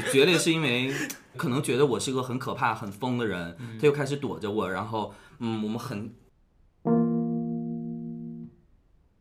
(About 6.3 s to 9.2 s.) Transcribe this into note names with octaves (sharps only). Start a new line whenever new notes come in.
E3 A#3 F4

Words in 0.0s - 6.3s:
决裂是因为可能觉得我是个很可怕、很疯的人，他又开始躲着我，然后嗯，我们很